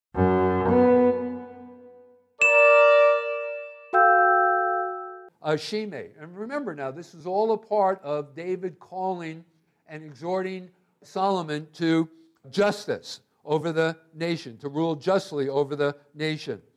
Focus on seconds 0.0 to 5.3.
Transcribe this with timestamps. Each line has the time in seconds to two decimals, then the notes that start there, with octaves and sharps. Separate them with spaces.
0.15 F#2
0.68 B3
2.42 A#4 D5 E7
3.93 F#4 A4 F5 G5 E6 G6